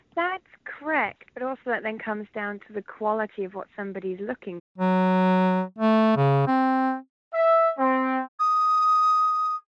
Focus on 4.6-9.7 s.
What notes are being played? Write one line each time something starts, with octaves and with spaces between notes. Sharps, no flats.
F#3
A3
C#3
C4
E5
C4
D#6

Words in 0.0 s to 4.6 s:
that's correct but also that then comes down to the quality of what somebody's looking